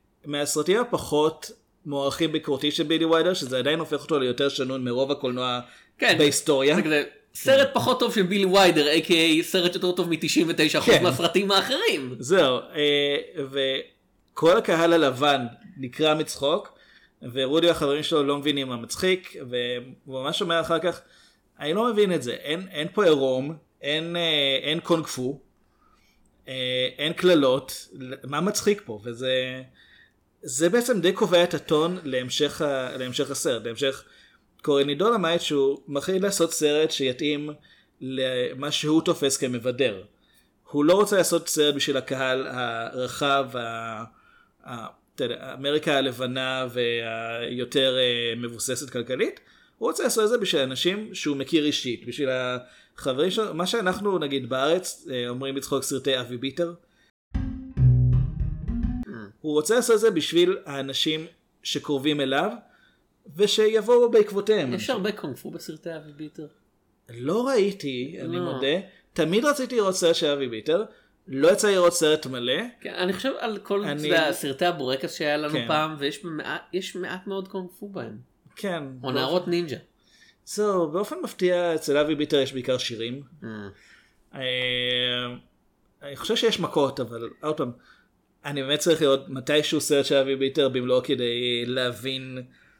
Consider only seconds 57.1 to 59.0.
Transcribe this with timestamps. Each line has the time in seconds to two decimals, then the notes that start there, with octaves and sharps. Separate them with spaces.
57.34 C4
57.77 B1
58.13 D#3
58.40 D#3
58.68 A#3
58.83 B3